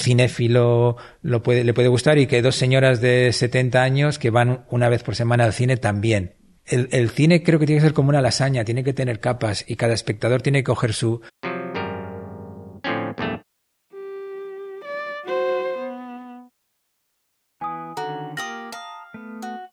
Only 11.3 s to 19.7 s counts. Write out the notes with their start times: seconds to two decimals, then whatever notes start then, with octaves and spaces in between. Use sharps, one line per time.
11.43 C3 F3 F#3
11.75 G#1 F#2 G3 A#4
12.84 A2 D3 F3 C4 C#4
13.18 A#1 E2 G2 A3
13.93 G4
14.84 D5
15.24 F#4 C5
15.78 B3
17.61 E3 B3 E4 G#5 D#6
17.97 D3 D#3 C#4 F#4 A4 A#5
18.37 A#3 F4 G4 A#4 D#6 F6 A#6 F#7
18.72 F5 A5 A#5 D#6
19.14 A3 B3
19.42 F#4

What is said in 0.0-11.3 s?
cinéfilo lo puede, le puede gustar y que dos señoras de 70 años que van una vez por semana al cine también. El, el, cine creo que tiene que ser como una lasaña, tiene que tener capas y cada espectador tiene que coger su,